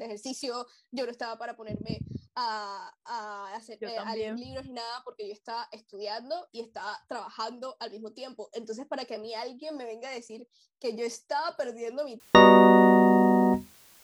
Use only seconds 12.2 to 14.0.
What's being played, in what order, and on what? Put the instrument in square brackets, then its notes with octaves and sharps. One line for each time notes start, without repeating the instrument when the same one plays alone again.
[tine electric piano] G3 B3 F#4 D#5 A#5 A#6